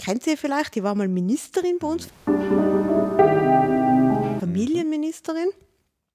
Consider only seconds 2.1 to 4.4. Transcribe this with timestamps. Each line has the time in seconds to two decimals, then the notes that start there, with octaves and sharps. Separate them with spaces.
2.27 G3 D4
2.51 G3
2.58 D#4
2.73 G3
2.88 E4
2.96 G3
3.19 D#3 G4
3.42 C3
3.64 C3
3.87 C3
4.10 G#3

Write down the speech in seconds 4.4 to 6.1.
Familienministerin.